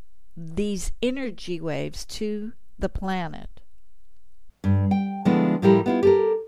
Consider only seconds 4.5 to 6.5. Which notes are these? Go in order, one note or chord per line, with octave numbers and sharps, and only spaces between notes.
G2
G5
D3 F3 G#3 A3 B3 E4
A2 F3 G3 E4 G4 A#4
B3 E4 F4
G4 A4 A#4